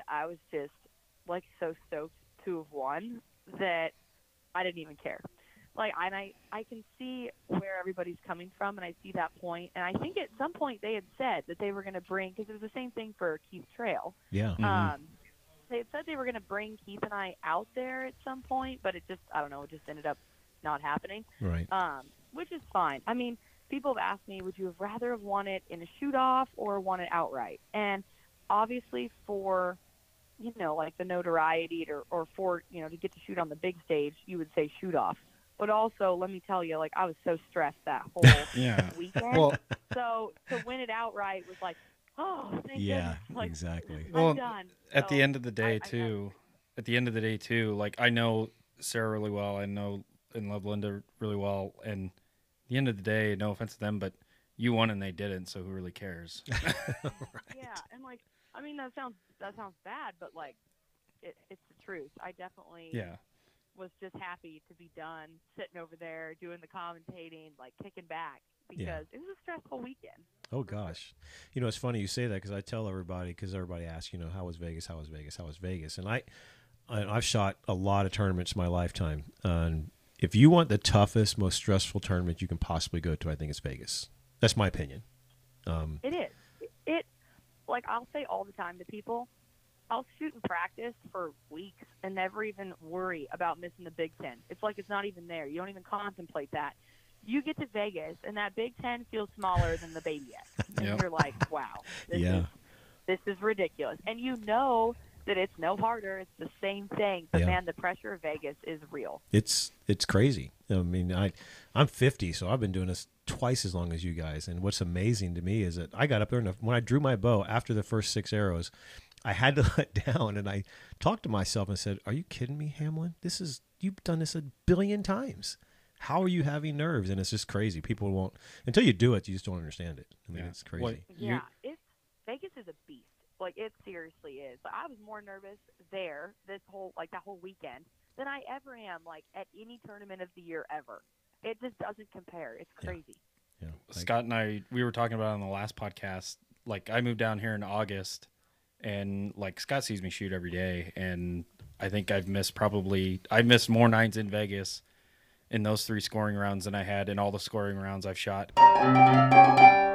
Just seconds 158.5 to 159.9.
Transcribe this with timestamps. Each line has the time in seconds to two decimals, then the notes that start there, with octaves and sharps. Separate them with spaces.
158.57 G3 A#5
158.75 G#5
158.82 C3
158.95 G5
159.06 C3
159.13 F5
159.31 C#4 G5
159.44 G#5
159.57 G3 G5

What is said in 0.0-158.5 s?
I was just like so stoked to have won that I didn't even care. Like, and I, I can see where everybody's coming from, and I see that point. And I think at some point they had said that they were going to bring, because it was the same thing for Keith Trail. Yeah. Mhm. Um, they had said they were going to bring Keith and I out there at some point, but it just I don't know, it just ended up not happening. Right. Um, which is fine. I mean, people have asked me, would you have rather have won it in a shoot off or won it outright? And obviously, for you know, like the notoriety or, or for you know to get to shoot on the big stage, you would say shoot off. But also, let me tell you, like I was so stressed that whole Yeah. weekend. Well, so to win it outright was like, oh, thank Yeah. Like, exactly. I'm Well, done. at the end of the day I too at the end of the day too like i know sarah really well i know and love linda really well and at the end of the day no offense to them but you won and they didn't so who really cares Yeah, and like, I mean, that sounds that sounds bad, but like, it, it's the truth. I definitely yeah was just happy to be done sitting over there doing the commentating, like kicking back because Yeah. it was a stressful weekend. Oh gosh, you know it's funny you say that because I tell everybody because everybody asks you know how was Vegas, how was Vegas, how was Vegas, and I, I I've shot a lot of tournaments in my lifetime, and if you want the toughest, most stressful tournament you can possibly go to, I think it's Vegas. That's my opinion. Um, It is. It like I'll say all the time to people, I'll shoot and practice for weeks and never even worry about missing the Big Ten. It's like it's not even there. You don't even contemplate that. You get to Vegas and that Big Ten feels smaller than the Baby X, and Yep. you're like, wow, this Yeah. is this is ridiculous. And you know that it's no harder. It's the same thing. But Yeah. man, the pressure of Vegas is real. it's it's crazy. I mean, I I'm 50, so I've been doing this twice as long as you guys. And what's amazing to me is that I got up there and when I drew my bow after the first six arrows, I had to let down and I talked to myself and said, "Are you kidding me, Hamlin? This is you've done this a billion times. How are you having nerves?" And it's just crazy. People won't until you do it. You just don't understand it. I mean, Yeah. it's crazy. What- You- Yeah, it's Vegas is a beast. Like it seriously is. Like, I was more nervous there this whole like that whole weekend than I ever am like at any tournament of the year ever. It just doesn't compare. It's crazy. yeah, like- Scott and I we were talking about it on the last podcast. Like I moved down here in August and like Scott sees me shoot every day and I think I've missed probably I've missed more nines in Vegas in those three scoring rounds than I had in all the scoring rounds I've shot